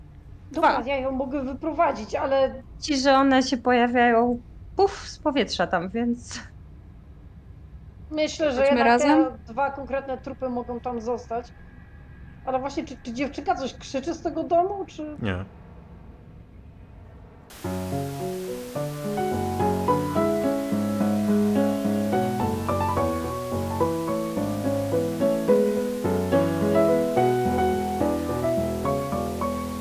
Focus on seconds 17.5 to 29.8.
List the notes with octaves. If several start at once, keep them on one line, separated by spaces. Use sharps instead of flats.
F#2
C#3
F#3
B3
D3 D4 D5
G#3
F#4 F#5
F#1
F#2 G#4 G#5
D3 B4 B5
G#3 E4 E5
C#4
G#2
G#2
G#3
C#4
G#2
B2 F#4 F#5
F#1 A4 A5
F#1 D5 D6
A5
B5
E2 C#5 C#6
B2
F#1
A5
E3 B4 B5
A3 C#5 C#6
G#1 D4 D5
G#2 C#4 C#5
E3 B3 B4
A3 C#4 C#5
G#3 B3 B4
B3
F#2 A4
E3 C#4 C#5
G#3
E4 E5
B3
B2 F#4 F#5
E1
F#4 F#5
E1
E2 D4 D5
B2
E4 E5
E1
C#3 C#5 C#6
E1 D5 D6
E1 C#5 C#6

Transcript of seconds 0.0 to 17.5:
Dobra, dwa. ja ją mogę wyprowadzić, ale Ci, że one się pojawiają puf z powietrza tam, więc myślę, że Chodźmy jednak razem? te dwa konkretne trupy mogą tam zostać. Ale właśnie, czy, czy dziewczynka coś krzyczy z tego domu, czy... Nie.